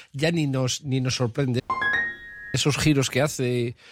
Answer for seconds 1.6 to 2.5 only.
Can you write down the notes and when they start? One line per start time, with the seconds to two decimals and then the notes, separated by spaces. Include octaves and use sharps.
1.70 C6
1.81 G#6
1.93 A#6